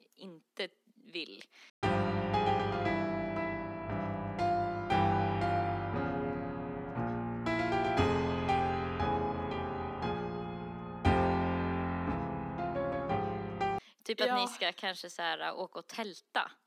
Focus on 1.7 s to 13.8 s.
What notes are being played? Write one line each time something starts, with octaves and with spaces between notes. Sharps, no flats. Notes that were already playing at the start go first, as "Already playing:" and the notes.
G#1 G2 F3 G4 G5
G#4 G#5
G4 G5
G4 G5
F4 F5
G1 G2 E3 E4 E5
E4 E5
G#1 G2 E3
F4 F5
G1 G2 E3 G4 G5
F4 F5
E1 E2 C#3 F3
A#1 A#2 F3
E4 E5
F4 F5
G4 G5
G4 G5
F1 F2 C3 G#4 G#5
G4 G5
F1 E2 C#3 E3 G#4 G#5
G4 G5
A#1 A#2 F3 G#4 G#5
F1 F2 C3 F3 G4 G5
C#2 C3 E3
F4 F5
C#4 C#5
C#4 C#5
G#1 G#2 F3 G4 G5
G4 G5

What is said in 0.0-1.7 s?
inte vill.